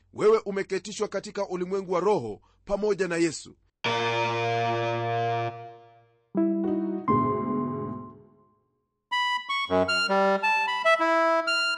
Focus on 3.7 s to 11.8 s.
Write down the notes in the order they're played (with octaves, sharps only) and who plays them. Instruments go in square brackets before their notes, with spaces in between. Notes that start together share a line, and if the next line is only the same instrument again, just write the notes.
[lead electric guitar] A#2 A#4
[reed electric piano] G3 E4
[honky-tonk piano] D#4 F#4
[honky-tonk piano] D2 G#2 B2 [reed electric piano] C6
[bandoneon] B5
C#6
F#2
F6
G3
A5
B5
E5
E4
F6